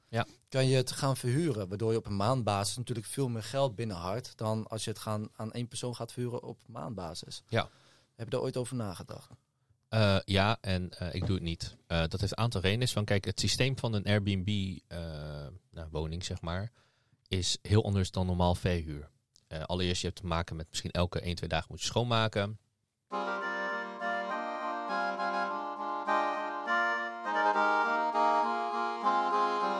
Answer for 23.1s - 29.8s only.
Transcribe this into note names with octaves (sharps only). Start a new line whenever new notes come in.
G3 C4 F4 G#4
G4 A#4
G3 C4 F4 A#4 D5
G3 A#3 F4
G3 A#3 F4 D5 F5
A#3 D4 F4 D#5 G5
A#3 D4 F4
G3 C4 F4 F5 G#5
G3 C4 F4 F5 G#5
F5 G#5
G#3 D4 F4
G#3 D4 F4
G#3 D4 F4 D#5 G5
G#3 D4 F4
A#3 F4 A#4 D5
A#3 F4
G#3 D#4 C5 D#5
A#4 D5
G#4 C5
G#3 D#4 G4 A#4
A#3 D#4
A#3 D#4 G#4
A#3 F4
A#3 F4
G#3 C4 F4
G#3 C4 F4 G#4
G3 C4 F4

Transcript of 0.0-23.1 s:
Ja. kan je het gaan verhuren. Waardoor je op een maandbasis natuurlijk veel meer geld binnenhart... dan als je het gaan, aan één persoon gaat verhuren op maandbasis. Ja. Heb je daar ooit over nagedacht? Eh, ja, en eh, ik doe het niet. Eh, dat heeft een aantal redenen. Van, kijk, het systeem van een Airbnb eh, nou, woning, zeg maar, is heel anders dan normaal verhuur. Allereerst, je hebt te maken met misschien elke 1, 2 dagen moet je schoonmaken.